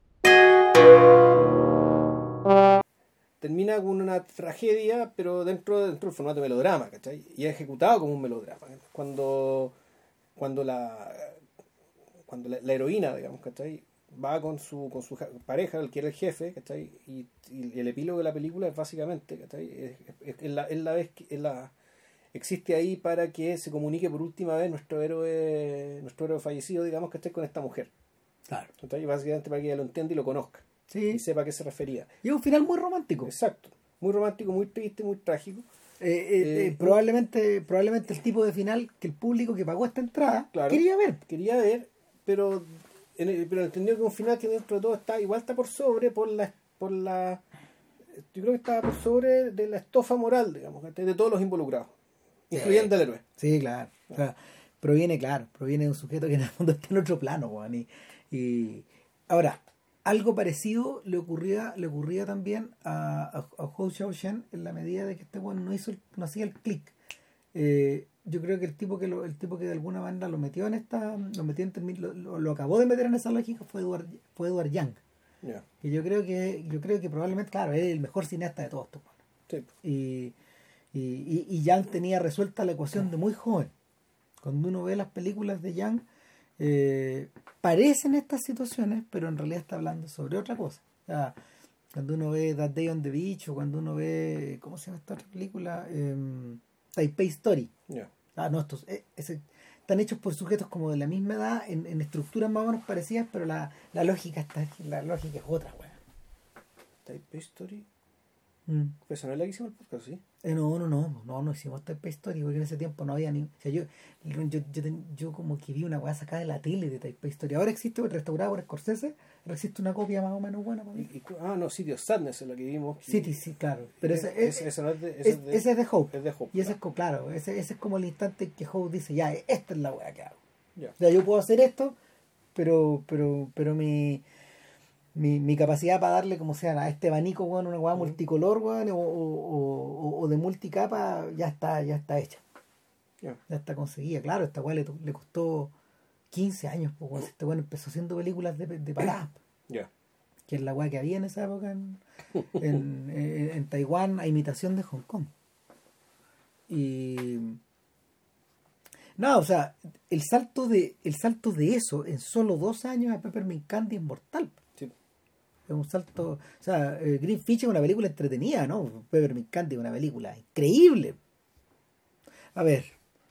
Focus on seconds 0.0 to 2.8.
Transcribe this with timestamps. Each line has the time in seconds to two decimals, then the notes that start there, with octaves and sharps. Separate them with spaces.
0.25 F#4 G#4 D#5
0.75 G2 B2 F4
1.36 D#2
2.46 G3